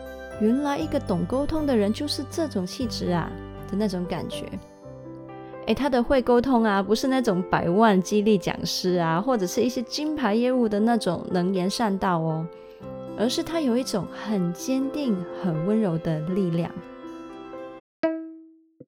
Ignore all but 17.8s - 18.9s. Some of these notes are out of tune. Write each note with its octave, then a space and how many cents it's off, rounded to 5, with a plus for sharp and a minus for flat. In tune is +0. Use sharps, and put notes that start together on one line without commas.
E4 -35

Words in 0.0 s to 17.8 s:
原来一个懂沟通的人就是这种气质啊的那种感觉。诶，他的会沟通啊，不是那种百万激励讲师啊，或者是一些金牌业务的那种能言善道哦，而是他有一种很坚定、很温柔的力量。